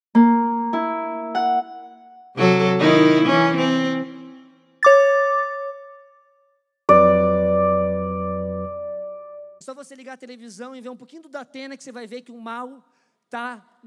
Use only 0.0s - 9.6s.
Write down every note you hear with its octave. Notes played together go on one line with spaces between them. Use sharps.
A#3
E4
F#5
C3 F#3 A4
D#3 D#4 E4
E3 C#4
C4
C#5 D6 A6
F2 F#3 B4 D5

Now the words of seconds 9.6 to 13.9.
só você ligar a televisão e ver um pouquinho do Datena que você vai ver que o mal está